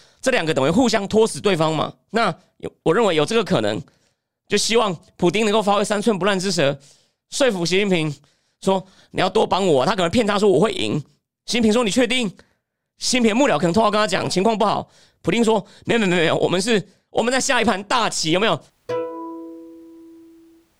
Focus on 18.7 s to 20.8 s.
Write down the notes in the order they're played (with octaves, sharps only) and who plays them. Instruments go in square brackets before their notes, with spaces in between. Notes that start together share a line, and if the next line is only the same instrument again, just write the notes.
[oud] E4 B4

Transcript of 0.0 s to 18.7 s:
这两个等于互相拖死对方嘛？那有我认为有这个可能，就希望普京能够发挥三寸不烂之舌，说服习近平说你要多帮我。他可能骗他说我会赢。习近平说：“你确定？”新平幕僚可能通话跟他讲情况不好。普丁说：“没有没有没有，我们是我们在下一盘大棋，有没有？